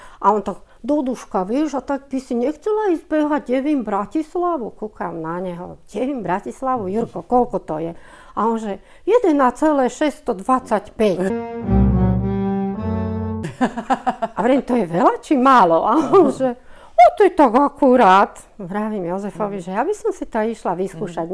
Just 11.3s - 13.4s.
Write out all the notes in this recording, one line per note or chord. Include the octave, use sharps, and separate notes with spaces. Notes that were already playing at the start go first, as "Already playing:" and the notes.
Already playing: A#3
C2 A#2 G3
F#3
G3
F#2 A3